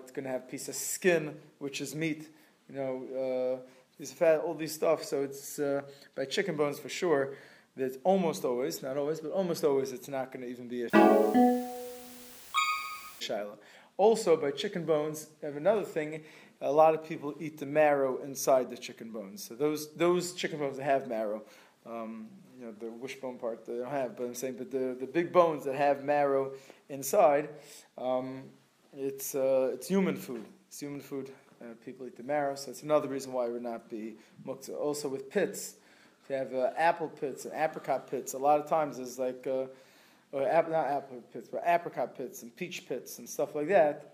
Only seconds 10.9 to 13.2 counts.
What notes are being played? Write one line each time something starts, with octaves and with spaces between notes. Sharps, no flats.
G#3 A3 C#4 E4 F#4 G4
B3
C#6 D#6 D7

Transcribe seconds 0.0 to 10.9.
It's going to have a piece of skin, which is meat. You know, uh, fat, all these stuff. So it's uh, by chicken bones for sure. That almost always, not always, but almost always, it's not going to even be a